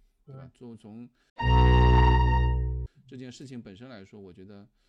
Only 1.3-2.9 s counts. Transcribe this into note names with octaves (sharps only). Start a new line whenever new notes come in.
B1 A#5